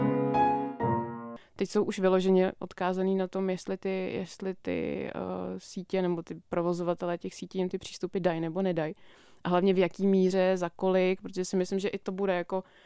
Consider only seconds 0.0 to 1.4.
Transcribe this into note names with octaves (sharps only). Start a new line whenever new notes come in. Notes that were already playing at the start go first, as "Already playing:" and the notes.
Already playing: C#3 G#3 B3
G#5
A#2 A#3 A#5